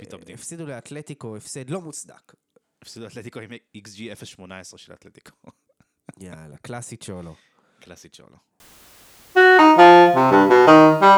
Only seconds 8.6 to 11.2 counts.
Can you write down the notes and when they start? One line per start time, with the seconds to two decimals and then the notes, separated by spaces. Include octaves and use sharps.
9.36 F#4
9.58 D#4
9.77 F3
10.15 C3
10.31 G2
10.50 B2
10.67 D#3
11.02 G3